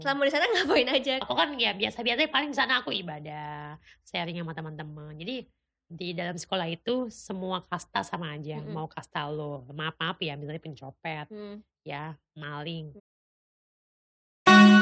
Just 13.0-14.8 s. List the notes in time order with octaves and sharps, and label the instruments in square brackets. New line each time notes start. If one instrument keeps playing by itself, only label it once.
[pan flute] G#3 [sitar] F#4